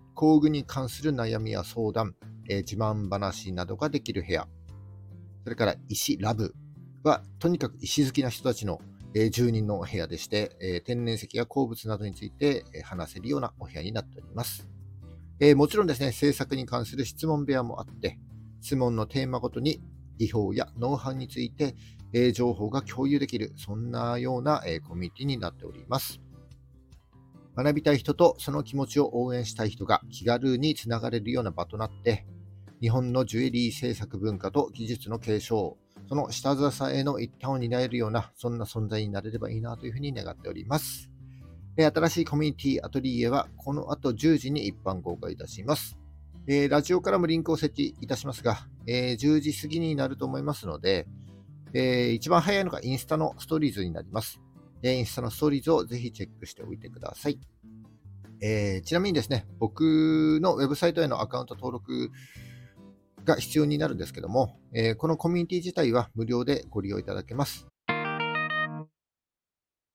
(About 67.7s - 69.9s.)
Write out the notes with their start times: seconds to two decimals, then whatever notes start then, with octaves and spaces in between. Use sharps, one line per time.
67.89 D#3 A#3 F4
68.05 G4
68.20 A#4
68.35 D#5
68.50 D#5